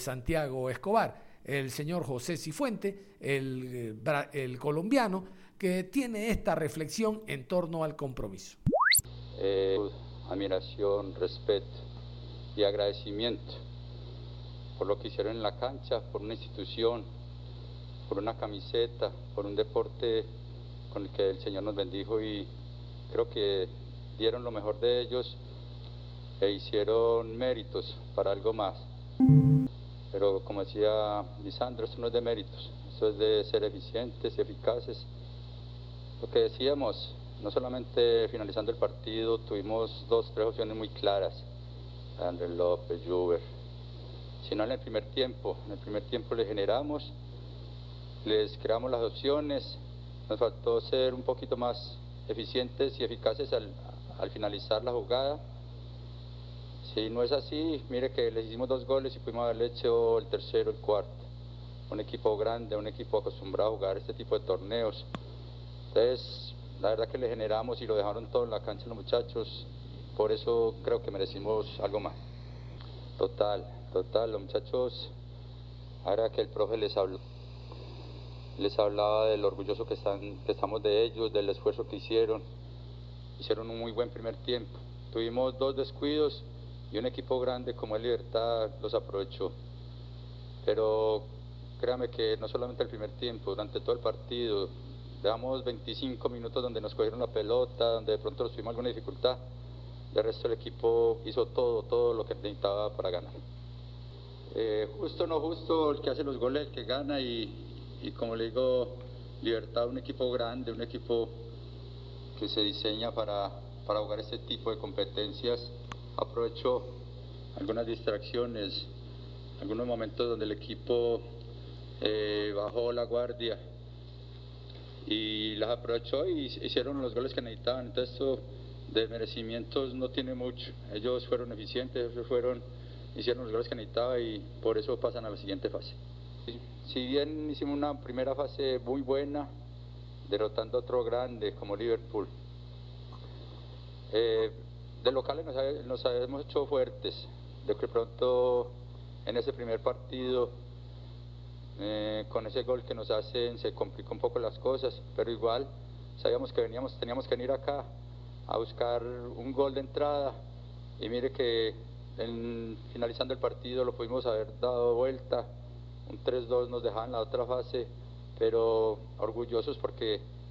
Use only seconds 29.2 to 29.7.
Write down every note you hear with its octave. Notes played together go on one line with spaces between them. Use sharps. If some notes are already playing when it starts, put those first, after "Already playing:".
Already playing: C4
D3
D3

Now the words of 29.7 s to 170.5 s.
Pero como decía Lisandro, esto no es de méritos, esto es de ser eficientes y eficaces. Lo que decíamos, no solamente finalizando el partido, tuvimos dos, tres opciones muy claras, Andrés López, Juber, sino en el primer tiempo. En el primer tiempo le generamos, les creamos las opciones, nos faltó ser un poquito más eficientes y eficaces al, al finalizar la jugada. Si no es así, mire que les hicimos dos goles y pudimos haberle hecho el tercero, el cuarto. Un equipo grande, un equipo acostumbrado a jugar este tipo de torneos. Entonces, la verdad que le generamos y lo dejaron todo en la cancha los muchachos, por eso creo que merecimos algo más. Total, total, los muchachos, ahora que el profe les habló, les hablaba del orgulloso que, están, que estamos de ellos, del esfuerzo que hicieron, hicieron un muy buen primer tiempo. Tuvimos dos descuidos y un equipo grande como el Libertad los aprovechó. Pero créame que no solamente el primer tiempo, durante todo el partido, Dejamos 25 minutos donde nos cogieron la pelota, donde de pronto tuvimos alguna dificultad. De resto el equipo hizo todo, todo lo que necesitaba para ganar. Eh, justo no justo, el que hace los goles, el que gana y, y como le digo, Libertad, un equipo grande, un equipo que se diseña para, para jugar este tipo de competencias. Aprovechó algunas distracciones, algunos momentos donde el equipo eh, bajó la guardia y las aprovechó y hicieron los goles que necesitaban. Entonces esto de merecimientos no tiene mucho. Ellos fueron eficientes, ellos fueron, hicieron los goles que necesitaban y por eso pasan a la siguiente fase. Si bien hicimos una primera fase muy buena, derrotando a otro grande como Liverpool, eh, de locales nos, habíamos hecho fuertes, de que pronto en ese primer partido, eh, con ese gol que nos hacen, se complicó un poco las cosas, pero igual sabíamos que veníamos, teníamos que venir acá a buscar un gol de entrada. Y mire que en, finalizando el partido lo pudimos haber dado vuelta, un 3-2 nos dejaban la otra fase, pero orgullosos porque